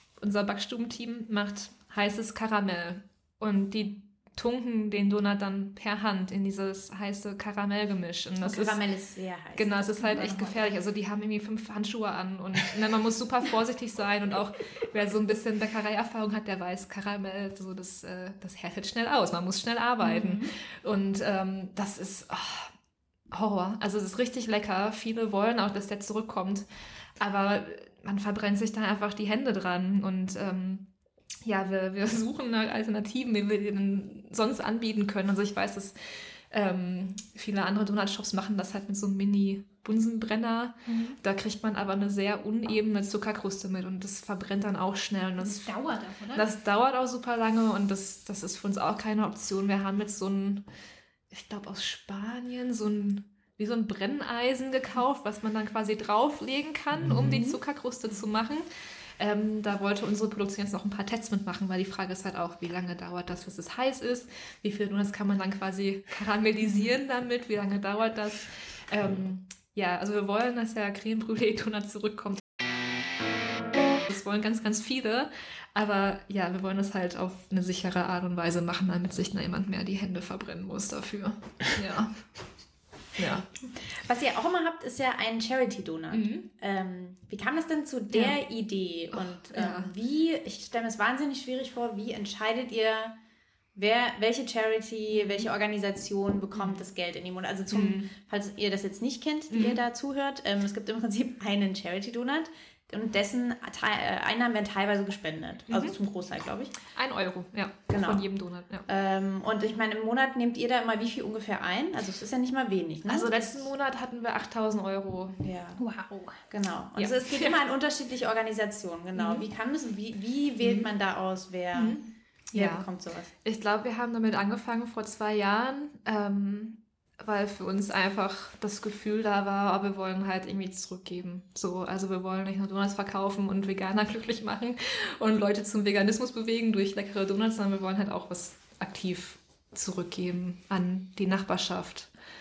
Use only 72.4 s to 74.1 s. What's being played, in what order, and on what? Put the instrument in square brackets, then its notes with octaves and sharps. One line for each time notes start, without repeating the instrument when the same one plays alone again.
[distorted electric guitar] F2 G4 [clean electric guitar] B2
[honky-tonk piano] A2 [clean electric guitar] A3 A#3
[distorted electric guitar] E2 A2 [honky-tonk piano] F3 D5 [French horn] C#4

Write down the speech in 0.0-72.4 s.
unser Backstubenteam macht heißes Karamell. Und die tunken den Donut dann per Hand in dieses heiße Karamellgemisch. Und das ist, Karamell ist sehr heiß. Genau, es ist halt echt gefährlich. Also die haben irgendwie fünf Handschuhe an und ne, man muss super vorsichtig sein und auch wer so ein bisschen Bäckereierfahrung hat, der weiß, Karamell, so das, äh, das härtet schnell aus. Man muss schnell arbeiten. Und ähm, das ist oh, Horror. Also es ist richtig lecker. Viele wollen auch, dass der zurückkommt, aber man verbrennt sich da einfach die Hände dran und ähm, ja, wir, wir suchen nach Alternativen, wie wir den sonst anbieten können. Also ich weiß, dass ähm, viele andere Donutshops machen das halt mit so einem Mini-Bunsenbrenner. Da kriegt man aber eine sehr unebene Zuckerkruste mit und das verbrennt dann auch schnell. Und das, Das dauert auch, oder? das dauert auch super lange und das, das ist für uns auch keine Option. Wir haben jetzt so ein, ich glaube aus Spanien, so ein wie so ein Brenneisen gekauft, was man dann quasi drauflegen kann, um die Zuckerkruste zu machen. Ähm, da wollte unsere Produktion jetzt noch ein paar Tests mitmachen, weil die Frage ist halt auch, wie lange dauert das, bis es heiß ist? Wie viel Donuts kann man dann quasi karamellisieren damit? Wie lange dauert das? Ähm, ja, also wir wollen, dass ja Creme Brûlée Donut zurückkommt.